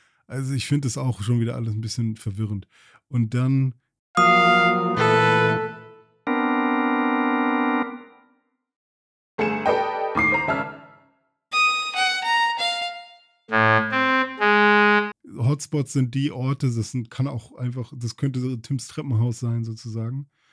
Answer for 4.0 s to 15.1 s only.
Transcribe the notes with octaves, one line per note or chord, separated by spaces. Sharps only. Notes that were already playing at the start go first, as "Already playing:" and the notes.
F3 F#3 A#3 F5 D#6
A#2 E3 A3 A4 B4
B3 C4 D4 A#4
G1 A3 G#4 G#5 C#7 E7
G4 A4 B4 D5 D#5 G5
D#2 A2 D6 C7
C5 A#5
G#1 C#3 E5 A5 E6 F6
D#6
F#5
A#5
F5
A2
C4
G#3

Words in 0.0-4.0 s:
Also ich finde das auch schon wieder alles ein bisschen verwirrend. Und dann